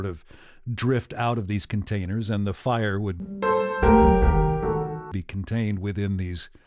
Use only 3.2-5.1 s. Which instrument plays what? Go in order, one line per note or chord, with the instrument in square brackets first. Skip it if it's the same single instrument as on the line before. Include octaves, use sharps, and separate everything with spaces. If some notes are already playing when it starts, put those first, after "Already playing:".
Already playing: [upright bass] G3
[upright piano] A4 C5
[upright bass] A3 [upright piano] G4 A#4
[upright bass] F#3
[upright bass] D#3 [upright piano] G4 A#4
[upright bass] D#3 [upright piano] F#4 A4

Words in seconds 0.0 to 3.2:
of drift out of these containers and the fire would